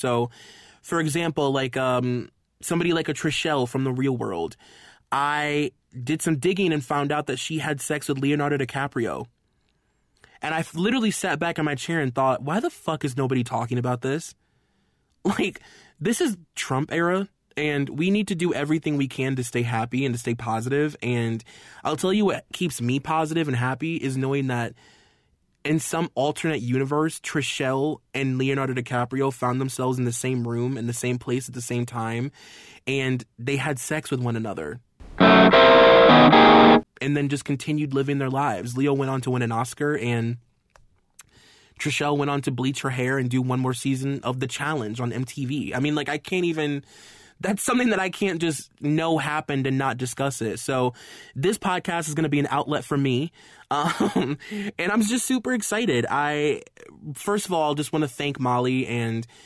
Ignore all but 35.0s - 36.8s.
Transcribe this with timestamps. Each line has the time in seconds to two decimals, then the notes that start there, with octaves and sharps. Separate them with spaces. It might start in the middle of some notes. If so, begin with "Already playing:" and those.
35.20 F#2 A3
35.53 A#4 C5 E5
36.09 D#3 B3 C#4 D#4
36.32 A#3 D#4 G4 G#4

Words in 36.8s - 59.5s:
and then just continued living their lives. Leo went on to win an Oscar and Trishelle went on to bleach her hair and do one more season of The Challenge on MTV. I mean, like, I can't even, that's something that I can't just know happened and not discuss it. So this podcast is going to be an outlet for me. Um, and I'm just super excited. I, first of all, just want to thank Molly and